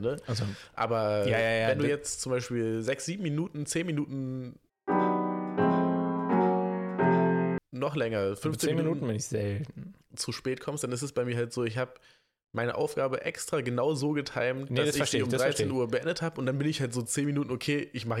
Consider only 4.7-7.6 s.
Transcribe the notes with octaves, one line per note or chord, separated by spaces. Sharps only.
D#3 F#3 B3 D4 G4
A2 F3 G#3 C4
F#3 A#3 C#4 F#4
C3 F3 A3